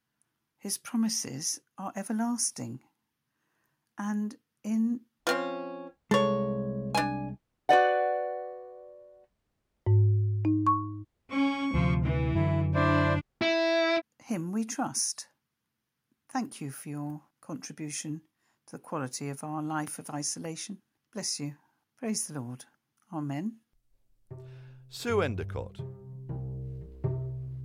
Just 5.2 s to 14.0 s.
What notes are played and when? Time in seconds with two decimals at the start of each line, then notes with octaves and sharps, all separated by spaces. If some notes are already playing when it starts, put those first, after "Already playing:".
5.27 F3 C4 C#4
6.11 C2 G#3 A4 C#5
6.95 D4 G#5
7.69 F#4 B4 D5 F#5
9.87 G#2
10.45 D#4
10.67 C#6
11.30 C#4 C#6
11.74 D2 C3 F3
12.05 E3
12.35 F#2 D3 E4
12.75 D4 E4 C5 D5
13.42 E4